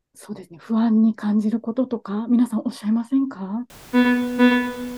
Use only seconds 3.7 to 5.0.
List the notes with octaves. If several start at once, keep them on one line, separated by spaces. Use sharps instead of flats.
B3
B3